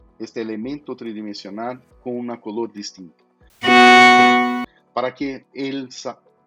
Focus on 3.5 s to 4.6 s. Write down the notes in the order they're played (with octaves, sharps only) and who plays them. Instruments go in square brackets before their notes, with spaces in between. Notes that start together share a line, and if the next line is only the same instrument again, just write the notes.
[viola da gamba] B3 F#4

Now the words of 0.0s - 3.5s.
este elemento tridimensional com uma color distinta,